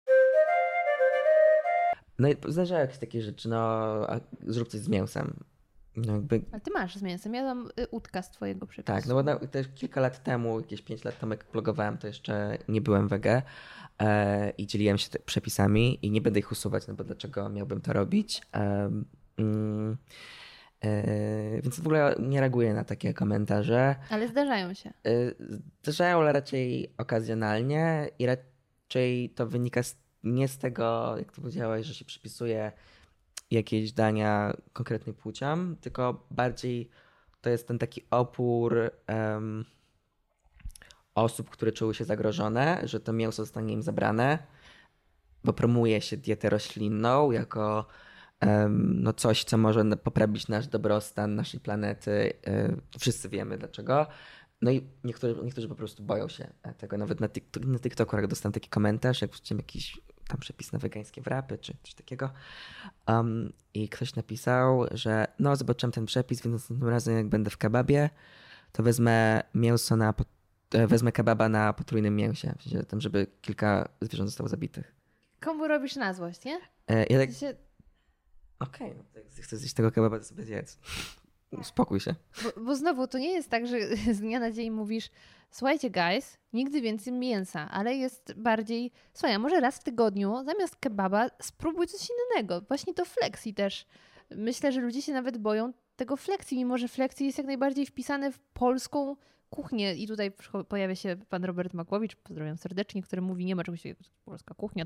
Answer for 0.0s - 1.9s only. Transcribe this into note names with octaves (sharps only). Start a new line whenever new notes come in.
C5
D#5
F5
D5
C5
D5
D#5
F5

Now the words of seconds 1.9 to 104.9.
No i zdarzają się takie rzeczy, no zrób coś z mięsem. No jakby, Ale ty masz z mięsem. Ja dam y, utka z twojego przepisu. tak, no bo na, też kilka lat temu, jakieś 5 lat temu jak blogowałem, to jeszcze nie byłem wege e, i dzieliłem się przepisami i nie będę ich usuwać, no bo dlaczego miałbym to robić? Mm, e, więc w ogóle nie reaguję na takie komentarze. Ale zdarzają się. Y, Zdarzają, ale raczej okazjonalnie i raczej to wynika z, nie z tego, jak to powiedziałeś, że się przypisuje jakieś dania konkretnym płciom, tylko bardziej to jest ten taki opór em, osób, które czuły się zagrożone, że to mięso zostanie im zabrane, bo promuje się dietę roślinną jako em, no coś, co może poprawić nasz dobrostan naszej planety. Y, Wszyscy wiemy dlaczego. No i niektórzy, niektórzy po prostu boją się e, tego. Nawet na, TikTok, na TikToku jak dostałem taki komentarz, jak wrzuciłem jakiś tam przepis na wegańskie wrapy czy coś takiego. Um, I ktoś napisał, że no zobaczyłem ten przepis, więc następnym razem jak będę w kebabie, to wezmę mięso na, e, wezmę kebaba na potrójnym mięsie. W sensie tym, żeby kilka zwierząt zostało zabitych. Komu robisz na złość, nie? E, Ja tak, okej, no to jak chcesz zjeść tego kebaba, to sobie zjedz. Uspokój się. Bo, bo znowu to nie jest tak, że z dnia na dzień mówisz, słuchajcie, guys, nigdy więcej mięsa, ale jest bardziej, słuchaj, może raz w tygodniu zamiast kebaba spróbuj coś innego. Właśnie to flexi też. Myślę, że ludzie się nawet boją tego flexi, mimo że flexi jest jak najbardziej wpisane w polską kuchnię. I tutaj pojawia się pan Robert Makłowicz, pozdrawiam serdecznie, który mówi, nie ma czegoś takiego polska kuchnia,